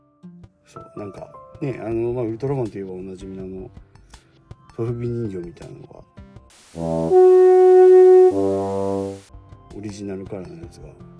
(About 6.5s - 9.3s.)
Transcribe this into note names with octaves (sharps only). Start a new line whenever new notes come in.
E2
F#4
G2